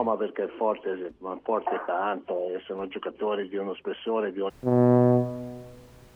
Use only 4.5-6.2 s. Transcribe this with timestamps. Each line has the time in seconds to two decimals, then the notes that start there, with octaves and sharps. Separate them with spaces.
4.64 B2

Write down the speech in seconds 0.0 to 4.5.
ma perché è forte, ma forte tanto, e sono giocatori di uno spessore, di un